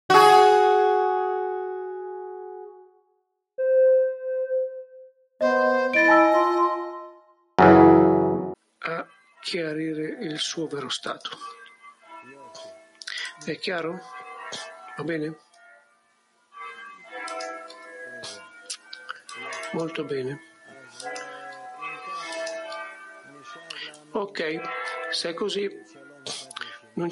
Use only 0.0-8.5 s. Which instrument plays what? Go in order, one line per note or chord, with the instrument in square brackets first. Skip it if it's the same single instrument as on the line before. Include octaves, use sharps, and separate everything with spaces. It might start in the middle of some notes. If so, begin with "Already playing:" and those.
[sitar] F#4 G#4
[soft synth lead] C5
[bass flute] B3 [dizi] C5 [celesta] D#5
[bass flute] E4 [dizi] D#5 [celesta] A6 D7
[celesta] G#5 A5 E6
[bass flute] F4
[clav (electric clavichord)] F#2 C#3 E3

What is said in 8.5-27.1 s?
a chiarire il suo vero stato. È chiaro? Va bene? Molto bene. Ok, se è così non